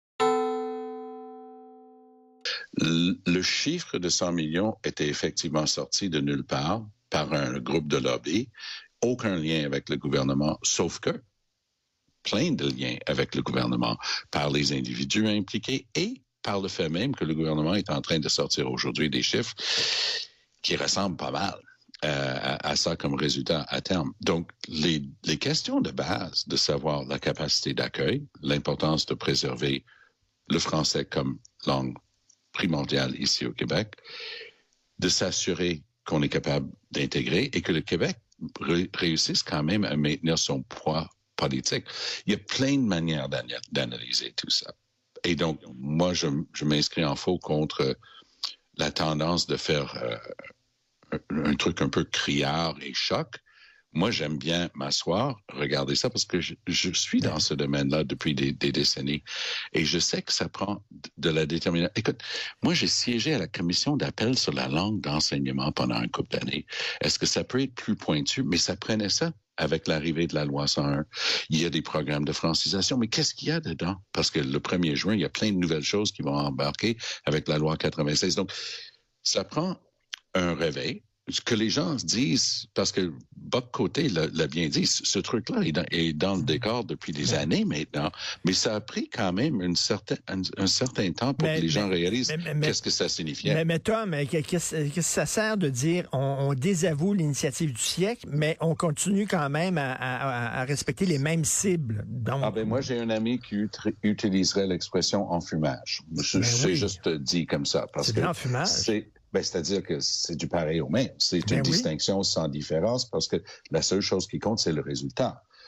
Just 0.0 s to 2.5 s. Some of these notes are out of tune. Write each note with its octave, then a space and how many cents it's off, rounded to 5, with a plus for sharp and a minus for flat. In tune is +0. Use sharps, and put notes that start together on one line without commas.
B3 +45 A4 +0